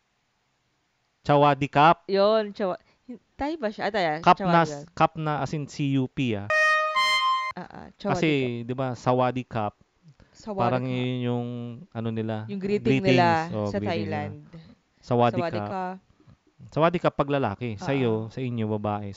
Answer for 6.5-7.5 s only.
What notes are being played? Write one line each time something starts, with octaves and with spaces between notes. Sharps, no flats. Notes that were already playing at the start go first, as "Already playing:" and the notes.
Already playing: D#5
C6